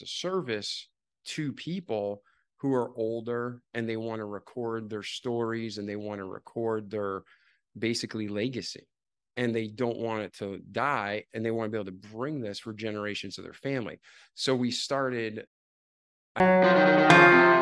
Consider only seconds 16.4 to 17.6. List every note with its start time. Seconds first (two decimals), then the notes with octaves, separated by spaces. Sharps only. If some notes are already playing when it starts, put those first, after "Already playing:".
Already playing: F#3
16.64 F3
16.76 D#3
16.87 D#3
16.98 D#3
17.09 C#3 F3
17.32 C3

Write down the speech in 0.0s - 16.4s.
a service to people who are older and they want to record their stories and they want to record their basically legacy and they don't want it to die and they want to be able to bring this for generations of their family. So we started, I